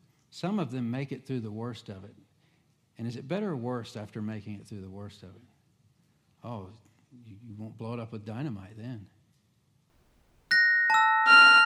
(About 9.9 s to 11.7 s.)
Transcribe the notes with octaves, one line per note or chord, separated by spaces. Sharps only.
F#6 A#6
A5 E6
F6